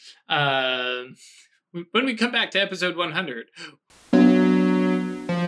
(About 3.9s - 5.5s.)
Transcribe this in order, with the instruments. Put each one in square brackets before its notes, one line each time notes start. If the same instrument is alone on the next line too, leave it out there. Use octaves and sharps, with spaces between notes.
[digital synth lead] F#3 [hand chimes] B3 D4 F#4
[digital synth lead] F3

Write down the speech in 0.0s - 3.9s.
Um, when we come back to episode 100.